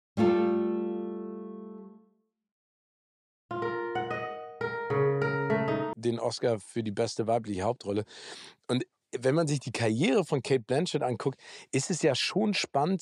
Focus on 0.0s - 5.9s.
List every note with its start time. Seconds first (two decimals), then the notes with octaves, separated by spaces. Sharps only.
0.17 G3 A3 F4 A4
3.51 F4
3.62 A#4
3.95 F#5
4.11 D#5
4.61 A#4
4.90 C#3
5.22 A#4
5.50 A3
5.68 D#4